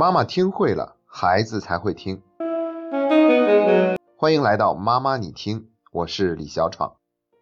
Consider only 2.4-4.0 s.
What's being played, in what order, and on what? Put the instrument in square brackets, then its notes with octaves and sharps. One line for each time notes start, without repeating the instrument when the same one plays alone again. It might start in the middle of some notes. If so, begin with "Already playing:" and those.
Already playing: [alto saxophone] E4
C#4
D#4
B3
G#3
F#3